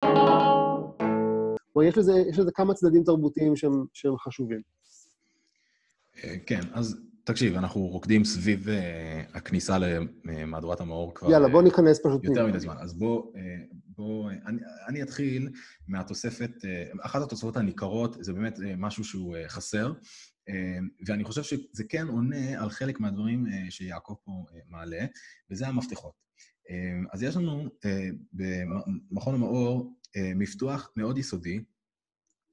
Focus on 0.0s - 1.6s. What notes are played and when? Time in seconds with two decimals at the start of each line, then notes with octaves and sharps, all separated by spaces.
0.03 E2 D#3 G#3 C#4
0.16 C#4
0.27 C#4 E4
0.40 C#4
1.00 A2 E3 A3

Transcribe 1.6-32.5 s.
כלומר, יש לזה, יש לזה כמה צדדים תרבותיים שהם, שהם חשובים. כן, אז תקשיב, אנחנו רוקדים סביב הכניסה למהדורת המאור כבר... יאללה, בוא ניכנס פשוט יותר מדי זמן. אז בוא, בוא, אני, אני אתחיל מהתוספת, אחת התוספות הניכרות, זה באמת משהו שהוא חסר, ואני חושב שזה כן עונה על חלק מהדברים שיעקב פה מעלה, וזה המפתחות. אז יש לנו במכון המאור מפתוח מאוד יסודי,